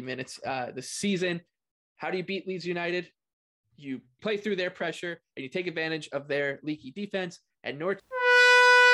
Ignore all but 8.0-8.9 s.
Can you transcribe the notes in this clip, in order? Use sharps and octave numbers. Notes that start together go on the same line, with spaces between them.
B4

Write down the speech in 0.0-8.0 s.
minutes uh, this season. How do you beat Leeds United? You play through their pressure and you take advantage of their leaky defense. And Norwich